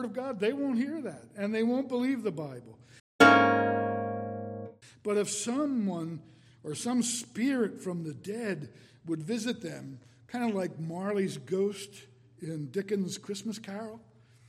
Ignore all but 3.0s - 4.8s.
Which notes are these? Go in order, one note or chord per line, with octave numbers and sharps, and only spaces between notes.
G#2 A#3 C#4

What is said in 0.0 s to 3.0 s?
of God, they won't hear that and they won't believe the Bible.